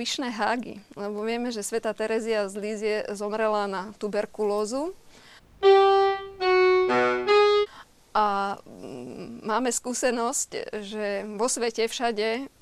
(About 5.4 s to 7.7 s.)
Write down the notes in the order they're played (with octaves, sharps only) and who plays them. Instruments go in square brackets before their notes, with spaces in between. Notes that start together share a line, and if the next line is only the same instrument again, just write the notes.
[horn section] G4
F#4
B2
G#4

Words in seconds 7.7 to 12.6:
a mm, máme skúsenosť, že vo svete všade